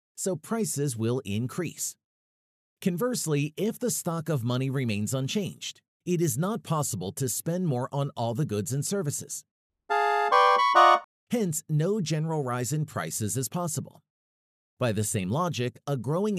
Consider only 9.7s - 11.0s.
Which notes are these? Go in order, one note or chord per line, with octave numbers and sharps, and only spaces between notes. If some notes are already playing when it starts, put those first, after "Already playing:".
G#4 F5 A5
B4 D5 G5 C6 C#6
B5 C#6
F4 D5 D#5 F#5 A#5 C#6